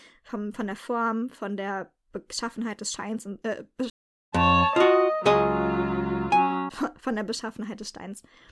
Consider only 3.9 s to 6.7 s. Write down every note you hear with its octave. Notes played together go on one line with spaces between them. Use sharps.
F2 C#5 A5
F4 F#4 D#5
C#2 F#3 F4 G#4 D#5
F#3 C#4 G#5